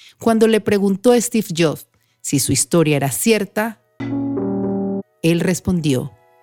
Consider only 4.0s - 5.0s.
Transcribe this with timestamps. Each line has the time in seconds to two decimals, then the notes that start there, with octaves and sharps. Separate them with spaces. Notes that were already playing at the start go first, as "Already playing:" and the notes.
Already playing: A#2 C#4
4.11 C#4
4.37 G3
4.63 G3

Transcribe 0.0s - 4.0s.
cuando le preguntó a Steve Jobs si su historia era cierta,